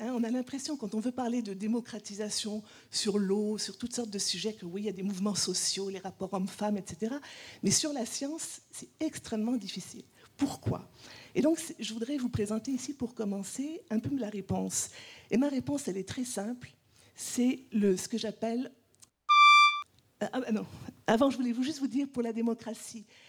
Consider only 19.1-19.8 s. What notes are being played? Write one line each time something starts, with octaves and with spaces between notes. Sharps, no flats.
D6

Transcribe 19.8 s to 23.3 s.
Euh, ah, non, avant, je voulais juste vous dire, pour la démocratie,